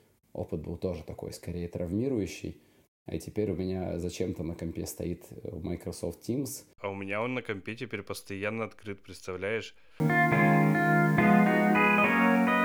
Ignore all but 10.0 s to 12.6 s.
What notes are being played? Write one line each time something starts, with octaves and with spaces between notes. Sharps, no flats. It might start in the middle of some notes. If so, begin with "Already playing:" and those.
Already playing: D#3 A#3 C#4
F4
D#3 G#3 C#4 F4
F4
F3 G#3 B3 F4
D#4 F#4
G#4 B4
D#5
F#3 A#3 C#4 A#4 C#5
B4 D#5